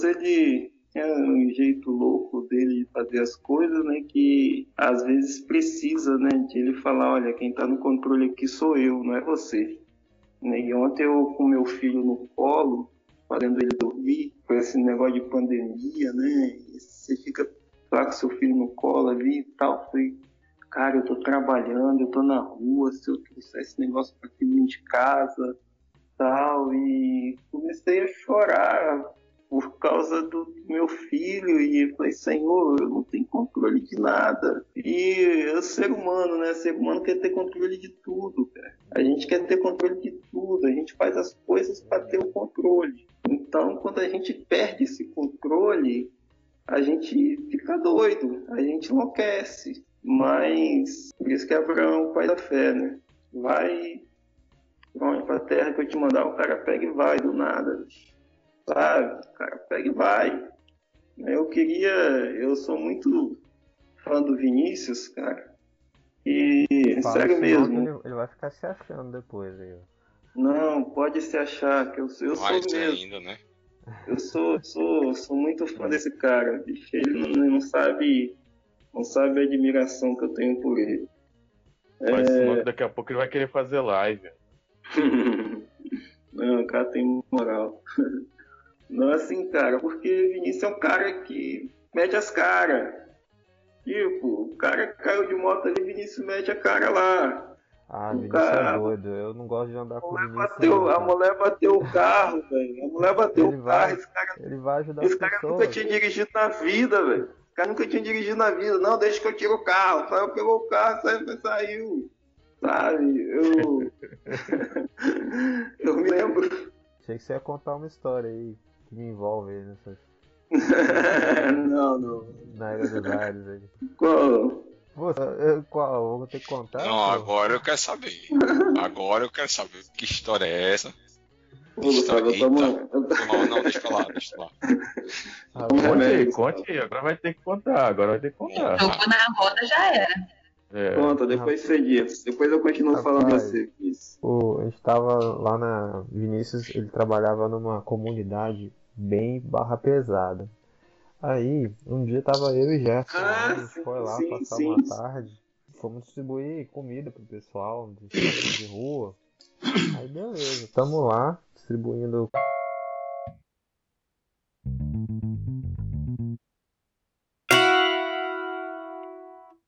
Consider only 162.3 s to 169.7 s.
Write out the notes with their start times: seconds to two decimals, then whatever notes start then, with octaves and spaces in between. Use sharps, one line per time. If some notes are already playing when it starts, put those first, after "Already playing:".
162.34 C#5 E5 F5 C#6 C7
164.66 C2
164.80 D2
164.94 A2
165.09 A2
165.23 A2
165.34 G#1
165.47 C3
165.63 F1
165.78 G#1
165.93 D2
166.07 B2
166.19 A#2
167.51 E4 F#4 F5 F#5